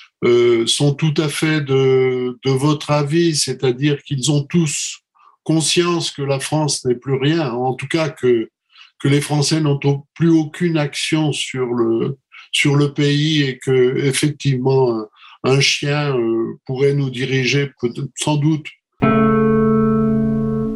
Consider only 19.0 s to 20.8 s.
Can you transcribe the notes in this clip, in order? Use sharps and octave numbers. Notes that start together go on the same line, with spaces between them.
C#3 A3